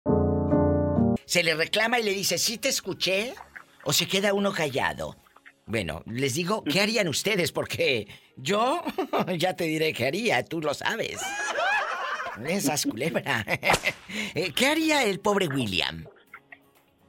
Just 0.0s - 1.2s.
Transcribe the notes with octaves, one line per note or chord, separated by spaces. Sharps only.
F2 D3 G#3 D4
F2 D3 G#3 D4
A#2 G3 A#3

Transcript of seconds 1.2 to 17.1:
¿Se le reclama y le dice, sí te escuché? ¿O se queda uno callado? Bueno, les digo, ¿qué harían ustedes? Porque yo ya te diré qué haría, tú lo sabes. Esas culebra. Eh, ¿Qué haría el pobre William?